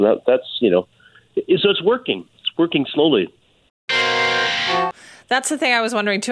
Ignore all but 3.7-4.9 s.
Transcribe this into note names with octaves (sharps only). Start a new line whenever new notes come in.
B2 A#3 C4 A#4 C5
F3 F#4 A5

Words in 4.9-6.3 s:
That's the thing I was wondering too.